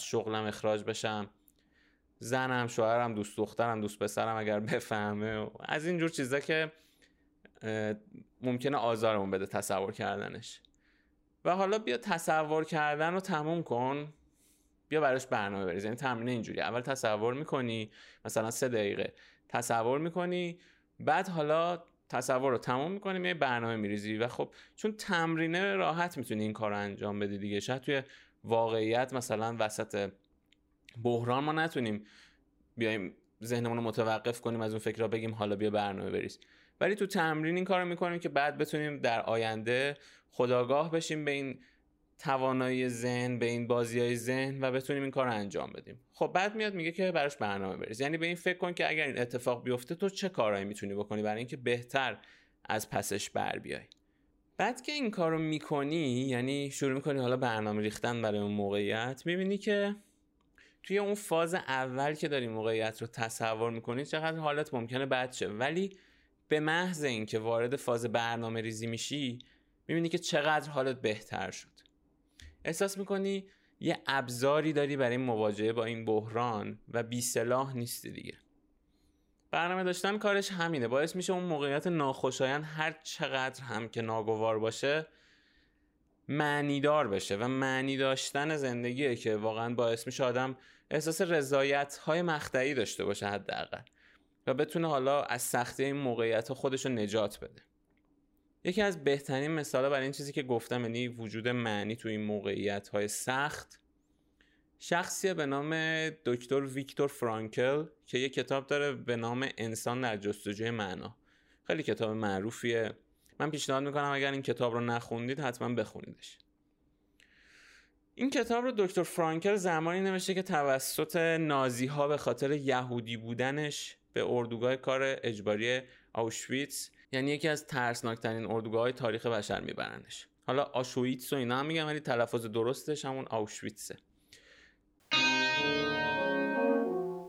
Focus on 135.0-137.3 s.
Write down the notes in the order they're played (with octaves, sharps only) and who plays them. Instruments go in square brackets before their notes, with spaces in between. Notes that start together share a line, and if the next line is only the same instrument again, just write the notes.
[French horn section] C3 [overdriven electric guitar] D#4
[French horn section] D#2 A2 D3
F3 G#3 C#4
A#3 C4 C#4
F3 F#4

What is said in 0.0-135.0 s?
شغلم اخراج بشم. زنم شوهرم دوست دخترم دوست پسرم اگر بفهمه. از اینجور چیزا که ممکنه آزارمون بده تصور کردنش. و حالا بیا تصور کردن رو تموم کن. بیا براش برنامه بریز. یعنی تمرین اینجوری. اول تصور می‌کنی مثلا سه دقیقه. تصور می‌کنی بعد حالا تصور رو تمام می‌کنیم یه برنامه میریزی و خب چون تمرینه راحت می‌تونی این کار رو انجام بدی دیگه. شاید توی واقعیت مثلا وسط بحران ما نتونیم بیایم ذهنمون رو متوقف کنیم از اون فکر را بگیم حالا بیا برنامه بریز. ولی تو تمرین این کار رو می‌کنیم که بعد بتونیم در آینده خداگاه بشیم به این توانایی ذهن به این بازی های ذهن و بتونیم این کار رو انجام بدیم. خب بعد میاد میگه که براش برنامه بریز. یعنی به این فکر کن که اگر این اتفاق بیفته تو چه کارهایی می‌تونی بکنی برای اینکه بهتر از پسش بر بیای؟ بعد که این کار رو می‌کنی یعنی شروع می‌کنی حالا برنامه ریختن برای اون موقعیت می‌بینی که توی اون فاز اول که داری موقعیت رو تصور می‌کنی چقدر حالت ممکنه بد شه. ولی به محض اینکه وارد فاز برنامه ریزی میشی می‌بینی که چقدر حالت بهتر شد. احساس می‌کنی یه ابزاری داری برای مواجهه با این بحران و بی سلاح نیستی دیگه. برنامه داشتن کارش همینه. باعث میشه اون موقعیت ناخوشایند هر چقدر هم که ناگوار باشه معنیدار بشه و معنی داشتن زندگیه که واقعا باعث میشه آدم احساس رضایت های مقطعی داشته باشه حداقل و بتونه حالا از سختی این موقعیت خودش رو نجات بده. یکی از بهترین مثالا برای این چیزی که گفتم یعنی وجود معنی تو این موقعیت های سخت شخصی به نام دکتر ویکتور فرانکل که یه کتاب داره به نام انسان در جستجوی معنا. خیلی کتاب معروفیه. من پیشنهاد می‌کنم اگر این کتاب رو نخوندید حتما بخونیدش. این کتاب رو دکتر فرانکل زمانی نوشته که توسط نازی ها به خاطر یهودی بودنش به اردوگاه کار اجباری آوشویتس یعنی یکی از ترسناکترین اردوگاه های تاریخ بشر میبرنش حالا آشویتس و اینا هم میگم ولی تلفظ درستش همون آوشویتسه